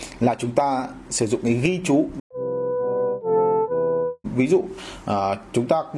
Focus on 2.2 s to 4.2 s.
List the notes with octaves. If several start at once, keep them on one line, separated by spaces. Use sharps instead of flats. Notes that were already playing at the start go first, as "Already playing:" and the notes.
C2 C3 F3 B4
C2 B2 G3
D2 C3 F3 A4
E2 C3 E3 B4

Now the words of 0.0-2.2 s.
là chúng ta sử dụng cái ghi chú.